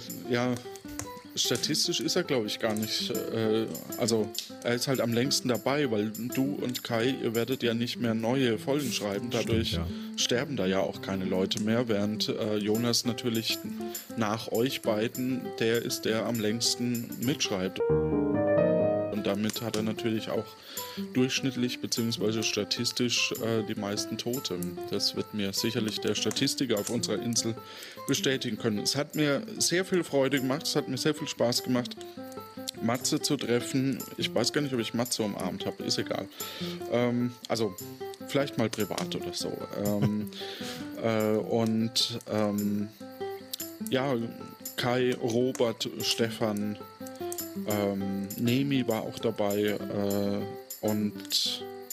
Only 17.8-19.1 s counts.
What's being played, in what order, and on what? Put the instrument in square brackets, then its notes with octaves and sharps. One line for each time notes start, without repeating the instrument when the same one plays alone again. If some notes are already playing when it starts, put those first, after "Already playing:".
Already playing: [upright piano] A#4
D#2
D3 G#3
G#2 D5
D5
F3 A#3 D#4 D#5
G#2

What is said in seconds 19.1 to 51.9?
Und damit hat er natürlich auch durchschnittlich bzw. statistisch äh, die meisten Tote. Das wird mir sicherlich der Statistiker auf unserer Insel bestätigen können. Es hat mir sehr viel Freude gemacht, es hat mir sehr viel Spaß gemacht. Matze zu treffen. Ich weiß gar nicht, ob ich Matze umarmt habe, ist egal. Ähm, also vielleicht mal privat oder so. Ähm, äh, und ähm, ja, Kai, Robert, Stefan, ähm, Nemi war auch dabei äh, und